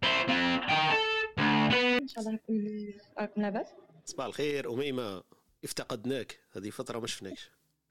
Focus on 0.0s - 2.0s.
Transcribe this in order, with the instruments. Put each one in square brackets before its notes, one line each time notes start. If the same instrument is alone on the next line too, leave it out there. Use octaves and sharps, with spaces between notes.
[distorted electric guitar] E4 C5
C4 F4
D#4 G5
A4
D2
B3 B4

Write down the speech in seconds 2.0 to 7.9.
إن شاء الله راكم لاباس صباح الخير أميمة. افتقدناك. هذه فترة ما شفناكش.